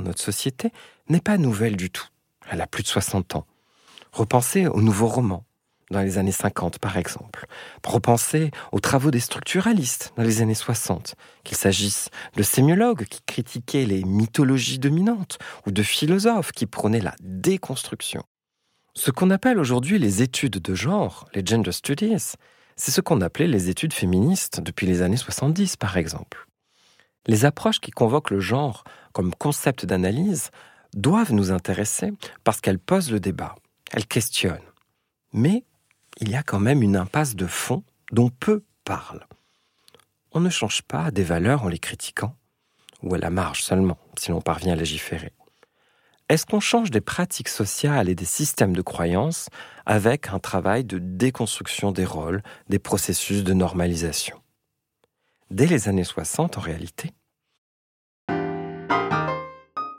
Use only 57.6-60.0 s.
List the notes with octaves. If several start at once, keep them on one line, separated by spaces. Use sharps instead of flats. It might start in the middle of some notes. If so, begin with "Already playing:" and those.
E2 G2 F4 G4
A#1 G4 F5 B5 C6 D#6
D#2 G5 D6 D#6 F6
C5
D#6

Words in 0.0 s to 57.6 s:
notre société n'est pas nouvelle du tout. Elle a plus de 60 ans. Repensez aux nouveaux romans, dans les années 50 par exemple. Repensez aux travaux des structuralistes dans les années 60, qu'il s'agisse de sémiologues qui critiquaient les mythologies dominantes ou de philosophes qui prônaient la déconstruction. Ce qu'on appelle aujourd'hui les études de genre, les gender studies, c'est ce qu'on appelait les études féministes depuis les années 70, par exemple. Les approches qui convoquent le genre comme concept d'analyse doivent nous intéresser parce qu'elles posent le débat, elles questionnent. Mais il y a quand même une impasse de fond dont peu parle. On ne change pas des valeurs en les critiquant, ou à la marge seulement, si l'on parvient à légiférer. Est-ce qu'on change des pratiques sociales et des systèmes de croyances avec un travail de déconstruction des rôles, des processus de normalisation? Dès les années 60, en réalité,